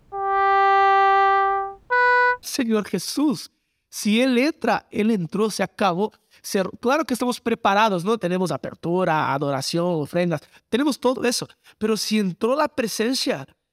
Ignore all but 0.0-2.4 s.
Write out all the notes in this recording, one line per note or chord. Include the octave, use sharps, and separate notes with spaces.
G4
B4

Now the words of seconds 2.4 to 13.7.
Señor Jesús. Si Él entra, Él entró, se acabó. claro que estamos preparados, ¿no? Tenemos apertura, adoración, ofrendas, tenemos todo eso. Pero si entró la presencia,